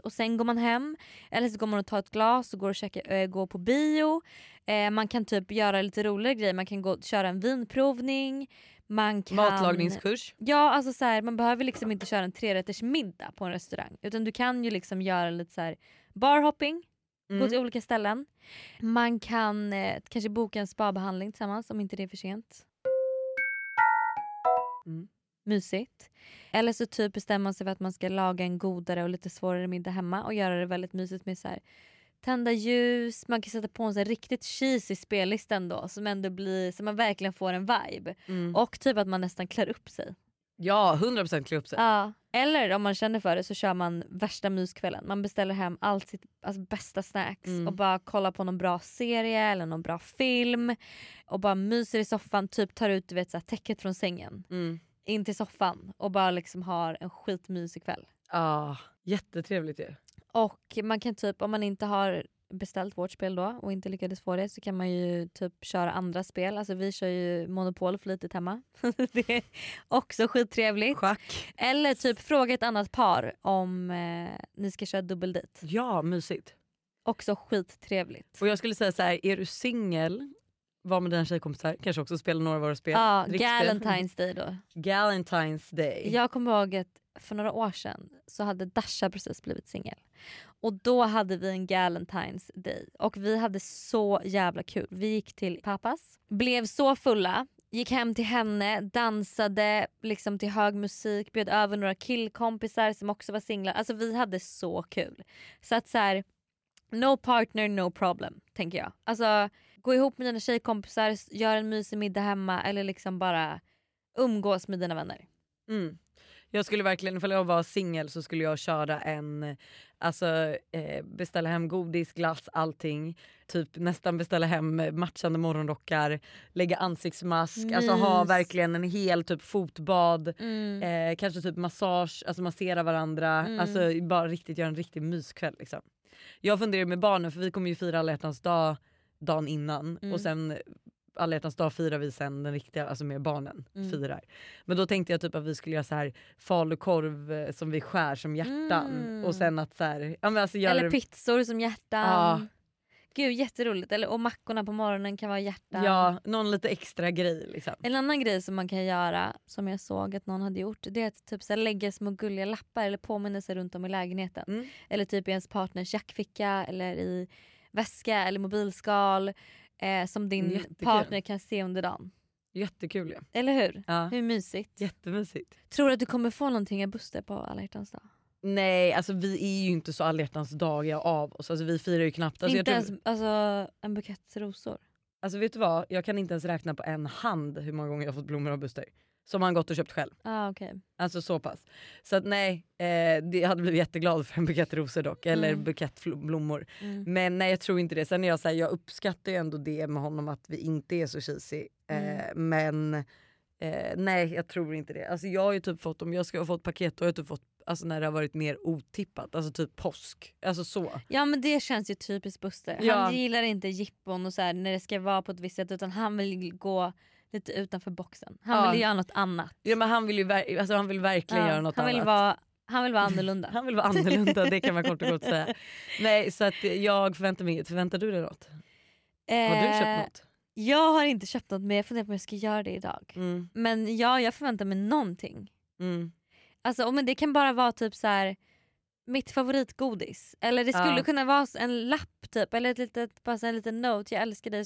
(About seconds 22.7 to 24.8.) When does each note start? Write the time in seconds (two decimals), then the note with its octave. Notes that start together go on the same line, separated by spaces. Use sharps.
22.85 C5
23.37 G6 C#7
23.78 A5 A#5 F6 F#6 A#6 B6
24.17 G#5
24.45 B4 E5 F#5 B5 E6
24.57 B5